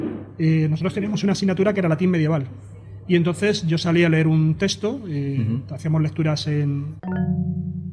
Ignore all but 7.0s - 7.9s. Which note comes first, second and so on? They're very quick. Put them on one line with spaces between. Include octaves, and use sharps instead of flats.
F#3 F#2 D3 F3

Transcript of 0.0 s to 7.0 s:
eh, nosotros teníamos una asignatura que era latín medieval. Y entonces yo salía a leer un texto, eh, hacíamos lecturas en...